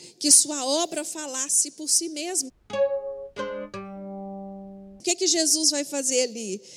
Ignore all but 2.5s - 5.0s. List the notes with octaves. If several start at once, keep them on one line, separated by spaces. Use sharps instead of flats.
G#4 C#5
G#3 D4 C5
G3